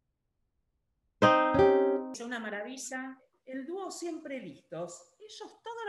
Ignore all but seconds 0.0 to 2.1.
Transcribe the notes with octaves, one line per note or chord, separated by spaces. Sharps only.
C4 D#4 C5
C#4 G4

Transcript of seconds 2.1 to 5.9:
Sí. una maravilla. el dúo siempre listos. Ellos todo